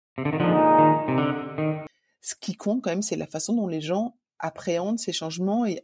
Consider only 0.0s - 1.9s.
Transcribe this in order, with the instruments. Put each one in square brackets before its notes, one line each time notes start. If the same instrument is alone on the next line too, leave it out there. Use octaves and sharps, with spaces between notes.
[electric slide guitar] C3
D3
D#3
[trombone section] A#2 G#3 D#4 [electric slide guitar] D3 F3
[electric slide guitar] D#3
C3
D3
D#3